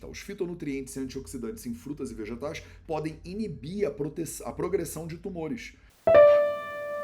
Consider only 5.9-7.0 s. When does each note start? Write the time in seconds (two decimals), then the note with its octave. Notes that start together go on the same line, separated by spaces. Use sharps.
6.07 E5
6.15 D5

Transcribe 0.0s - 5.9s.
Tá? Os fitonutrientes e antioxidantes em frutas e vegetais podem inibir a, a progressão de tumores.